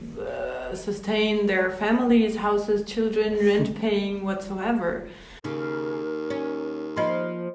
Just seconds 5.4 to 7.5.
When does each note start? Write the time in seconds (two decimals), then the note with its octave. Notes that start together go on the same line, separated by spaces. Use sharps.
5.44 D#2 C#3 A#4
6.30 C#4
6.96 F3 A#3 F4 D#5 C6